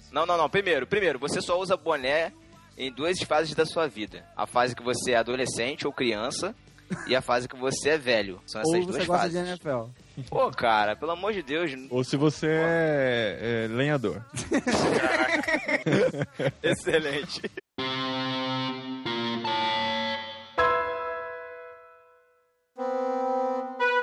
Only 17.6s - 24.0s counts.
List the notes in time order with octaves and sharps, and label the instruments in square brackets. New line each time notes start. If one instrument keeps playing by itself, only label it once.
[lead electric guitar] C4 G4
A#3 F4
C#5 A5
[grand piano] B4 E5 C6 E6 G#6
[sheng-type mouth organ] B3 C4
[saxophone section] B4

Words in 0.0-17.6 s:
Não, não, não. Primeiro, primeiro, você só usa boné em duas fases da sua vida. A fase que você é adolescente ou criança e a fase que você é velho. São essas Ou duas você gosta fases. de NFL. Pô, cara, pelo amor de Deus. Ou se você é, é lenhador. Excelente.